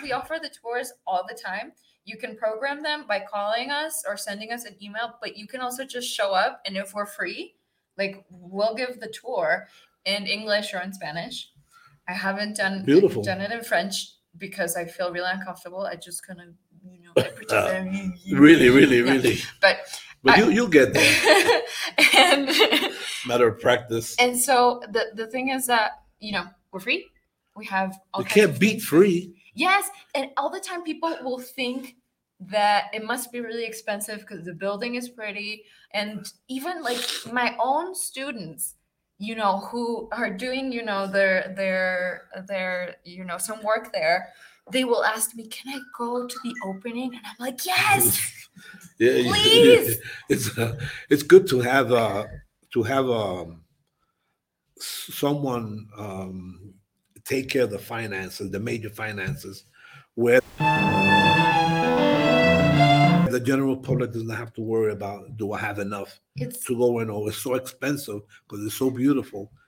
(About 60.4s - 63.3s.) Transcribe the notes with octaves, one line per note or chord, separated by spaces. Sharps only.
D#3 A5
G2
G2 A5
D#3
E3
E3
E3 G#5
E3
B3
D4
D#3 E5
B3
F2
D3
D3 F5
D3
F3